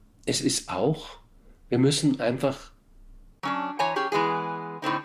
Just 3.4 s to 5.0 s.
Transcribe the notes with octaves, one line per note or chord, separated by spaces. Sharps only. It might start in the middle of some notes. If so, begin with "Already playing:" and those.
F#3 C#4 D4
E3 C#5 G#5 A#5
C#4 G4 G#4
E3 G#3 B3 G#4
A2 D3 C4 D#4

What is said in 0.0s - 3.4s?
es ist auch, wir müssen einfach